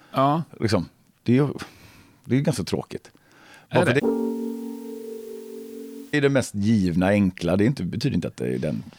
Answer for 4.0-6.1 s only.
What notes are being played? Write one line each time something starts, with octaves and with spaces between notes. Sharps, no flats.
A#3 C#4 G4 A4 A#4